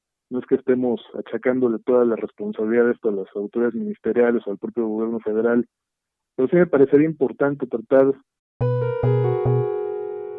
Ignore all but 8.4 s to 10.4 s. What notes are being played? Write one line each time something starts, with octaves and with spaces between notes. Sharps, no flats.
B2 B4
A#4
B2 G#4
F#4
B2 G#4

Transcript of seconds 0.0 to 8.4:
no es que estemos achacándole todas las responsabilidades a las autoridades ministeriales o al propio gobierno federal, pero sí me parecería importante tratar